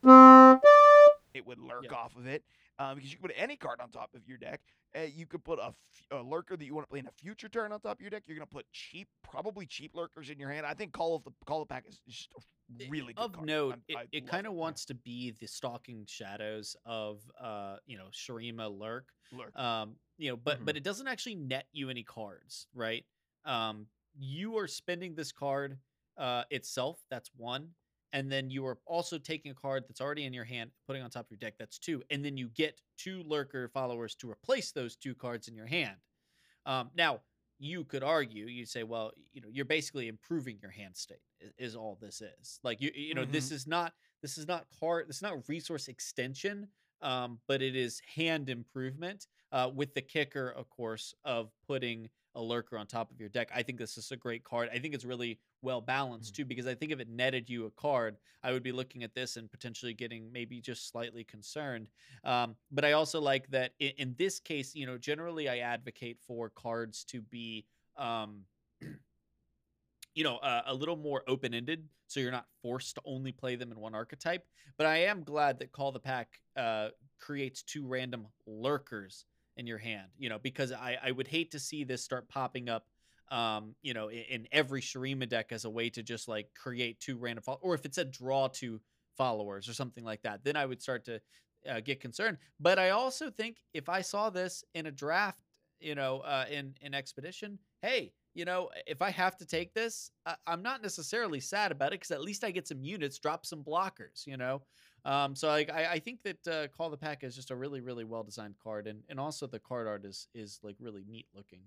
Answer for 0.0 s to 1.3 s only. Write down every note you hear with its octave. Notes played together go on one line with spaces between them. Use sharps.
C4
D5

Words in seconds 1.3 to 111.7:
it would lurk off of it um, because you can put any card on top of your deck. Uh, you could put a, f- a lurker that you want to play in a future turn on top of your deck. You're going to put cheap, probably cheap lurkers in your hand. I think Call of the Call of the Pack is just really good of card. note, I'm- it, it kind of wants to be the stalking shadows of uh, you know, Shurima Lurk. lurk. Um, you know, but Mm-hmm. but it doesn't actually net you any cards, right? Um, you are spending this card uh itself, that's one. And then you are also taking a card that's already in your hand, putting on top of your deck, that's two. And then you get two lurker followers to replace those two cards in your hand. Um, now, you could argue, you'd say, well, you know, you're basically improving your hand state is, is all this is. Like you, you know, this is not this is not card, this is not resource extension, um, but it is hand improvement. Uh, with the kicker, of course, of putting a lurker on top of your deck. I think this is a great card. I think it's really well balanced too, because I think if it netted you a card, I would be looking at this and potentially getting maybe just slightly concerned. Um, but I also like that in, in this case, you know, generally I advocate for cards to be, um, you know, uh, a little more open ended, so you're not forced to only play them in one archetype. But I am glad that Call the Pack uh, creates two random lurkers in your hand, you know, because I, I would hate to see this start popping up, um, you know, in, in every Shurima deck as a way to just like create two random, fol- or if it's a draw two followers or something like that, then I would start to uh, get concerned. But I also think if I saw this in a draft, you know, uh, in in expedition, hey, you know, if I have to take this, I, I'm not necessarily sad about it because at least I get some units, drop some blockers, you know. Um, so I, I think that uh, Call the Pack is just a really really well designed card, and and also the card art is is like really neat looking.